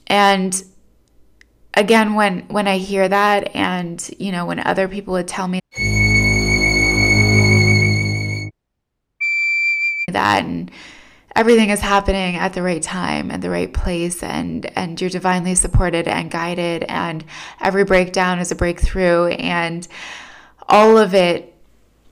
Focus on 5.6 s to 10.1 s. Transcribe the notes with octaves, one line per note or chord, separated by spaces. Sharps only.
G#1 C#7
D7